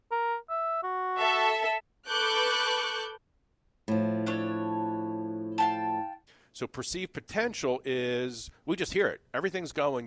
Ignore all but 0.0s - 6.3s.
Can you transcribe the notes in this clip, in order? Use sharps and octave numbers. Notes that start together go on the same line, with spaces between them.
A#4
E5
F#4
A4 E5
A4 B4 C#6 D6 F#6 G6
A2 F3
D4 A4 C#5
F5 G5 A5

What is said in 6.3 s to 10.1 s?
So perceived potential is we just hear it. Everything's going